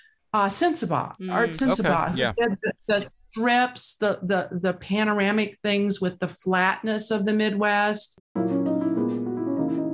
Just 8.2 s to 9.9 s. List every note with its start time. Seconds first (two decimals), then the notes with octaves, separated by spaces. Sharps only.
8.35 A#2 F#3 A#3 E4
8.51 C#4
8.66 D#4
8.81 E4
8.96 A#2 G#3 B3
9.26 F#4
9.37 E4
9.46 C#4
9.57 C#3 E3 A#3 D#4
9.68 E4
9.78 D#4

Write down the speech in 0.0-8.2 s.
Uh, Sinsabaugh, mm, Art Sinsabaugh, okay, yeah. the, the, strips, the, the the panoramic things with the flatness of the Midwest.